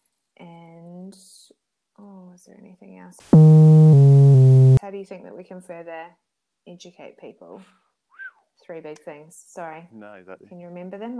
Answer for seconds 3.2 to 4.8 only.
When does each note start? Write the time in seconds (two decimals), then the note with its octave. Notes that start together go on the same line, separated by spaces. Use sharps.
3.33 D#3
3.93 C#3
4.34 C3